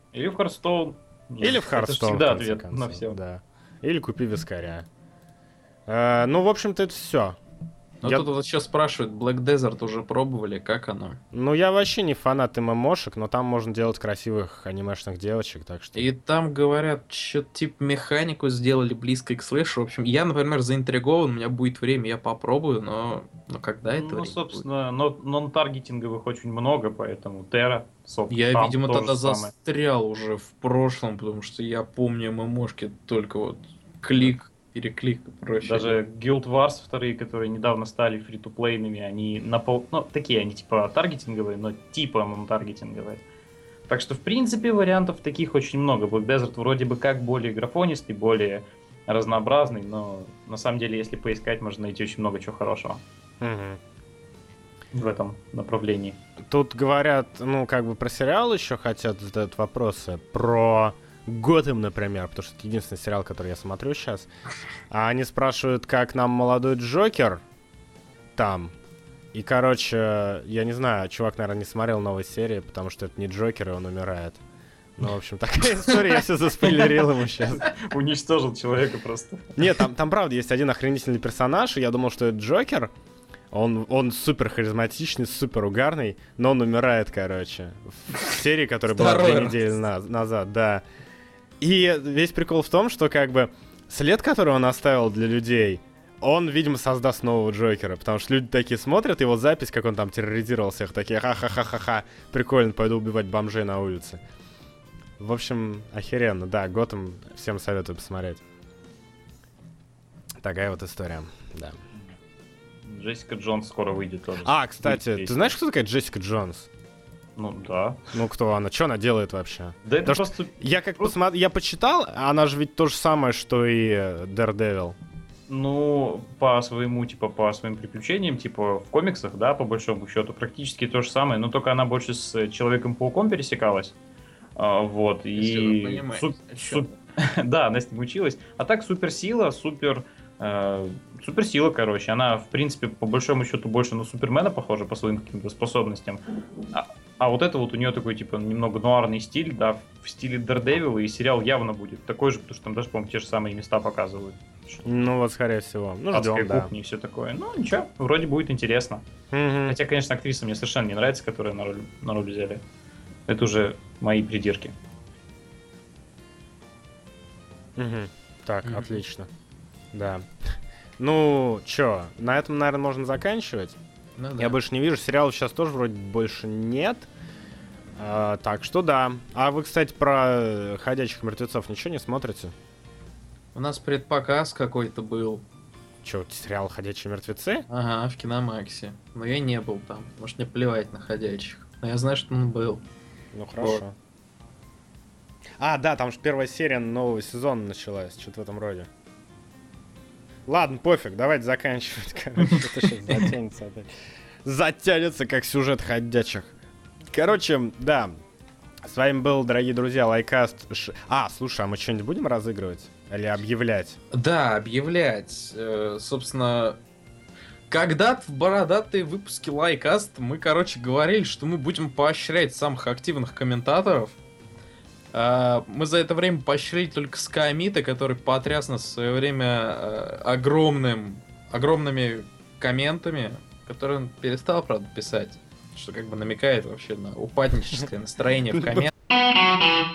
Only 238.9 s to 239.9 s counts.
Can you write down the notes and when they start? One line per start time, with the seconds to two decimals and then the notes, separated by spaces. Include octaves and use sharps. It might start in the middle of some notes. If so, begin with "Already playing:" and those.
239.11 B3
239.36 F#3
239.61 E3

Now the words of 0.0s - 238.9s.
Или в Hearthstone. Или в Это Hearthstone, всегда в конце ответ концов, на все. Да. Или купи вискаря. Э, ну, в общем-то, это все. Ну Я- тут вот сейчас спрашивают, Black Desert уже пробовали, как оно? Ну, я вообще не фанат ММОшек, но там можно делать красивых анимешных девочек, так что... И там говорят, что типа механику сделали близко к слэшу. В общем, я, например, заинтригован, у меня будет время, я попробую, но, но когда это Ну, будет? собственно, но- нон-таргетинговых очень много, поэтому Terra, собственно, Я, видимо, тогда самое. застрял уже в прошлом, потому что я помню ММОшки только вот клик, переклик и прочее. Даже Guild Wars вторые, которые недавно стали фри-то-плейными, они на пол... Ну, такие они типа таргетинговые, но типа таргетинговые. Так что, в принципе, вариантов таких очень много. Black Desert вроде бы как более графонистый, более разнообразный, но на самом деле, если поискать, можно найти очень много чего хорошего в этом направлении. Тут говорят, ну, как бы про сериал еще хотят задать вопросы. Про Готэм, например, потому что это единственный сериал, который я смотрю сейчас. А они спрашивают, как нам молодой Джокер там. И, короче, я не знаю, чувак, наверное, не смотрел новой серии, потому что это не Джокер, и он умирает. Ну, в общем, такая история, я все заспойлерил ему сейчас. Уничтожил человека просто. Нет, там, там правда есть один охренительный персонаж, и я думал, что это Джокер. Он, он супер харизматичный, супер угарный, но он умирает, короче. В серии, которая была Второй две раз. недели на- назад, да. И весь прикол в том, что как бы след, который он оставил для людей, он, видимо, создаст нового Джокера, потому что люди такие смотрят его запись, как он там терроризировал всех, такие ха-ха-ха-ха-ха, прикольно, пойду убивать бомжей на улице. В общем, охеренно, да, Готэм всем советую посмотреть. Такая вот история, да. Джессика Джонс скоро выйдет тоже. А, кстати, ты знаешь, кто такая Джессика Джонс? Ну да. Ну, кто она? Что она делает вообще? Да это Потому что просто Я как Просто- посмотр... я почитал, а она же ведь то же самое, что и э, Daredevil. Ну, по своему, типа, по своим приключениям, типа, в комиксах, да, по большому счету, практически то же самое, но только она больше с э, Человеком-пауком пересекалась. А, вот, Если и... понимаете, суп- суп- Да, она с ним училась. А так суперсила, супер... э, суперсила, короче. Она, в принципе, по большому счету, больше на Супермена похожа по своим каким-то способностям. А, а вот это вот у нее такой, типа, немного нуарный стиль, да, в стиле Daredevil, и сериал явно будет такой же, потому что там даже, по-моему, те же самые места показывают. Ну, вот, скорее всего. Ну, Адская ждем, да. кухня и все такое. Ну, ничего, вроде будет интересно. Мгм. Хотя, конечно, актриса мне совершенно не нравится, которая на роль, на роль взяли. Это уже мои придирки. Мгм. Так, Мгм. отлично. Да. Ну, чё, на этом, наверное, можно заканчивать. Ну да. Я больше не вижу, сериалов сейчас тоже вроде больше нет. А, так что да. А вы, кстати, про э, ходячих мертвецов ничего не смотрите? У нас предпоказ какой-то был. Че, сериал Ходячие мертвецы? Ага, в Киномаксе. Но я не был там. Может, мне плевать на ходячих. Но я знаю, что он был. Ну хорошо. А, да, там же первая серия нового сезона началась, что-то в этом роде. Ладно, пофиг, давайте заканчивать. Короче, это сейчас затянется опять. Затянется, как сюжет ходячих. Короче, да. С вами был, дорогие друзья, Лайкаст. А, слушай, а мы что-нибудь будем разыгрывать? Или объявлять? Да, объявлять. Э, собственно, когда-то в бородатые выпуски Лайкаст мы, короче, говорили, что мы будем поощрять самых активных комментаторов. А, Мы за это время поощрили только Скамита, который потряс нас в свое время э, огромным, огромными комментами, которые он перестал, правда, писать. Что как бы намекает вообще на упадническое настроение в комментах.